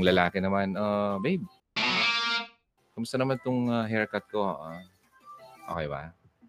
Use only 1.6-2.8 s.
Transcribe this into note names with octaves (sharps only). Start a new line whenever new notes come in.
A2
B2
F#3
A2
A#3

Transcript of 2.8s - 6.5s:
kumusta naman itong uh, haircut ko? Uh, okay ba?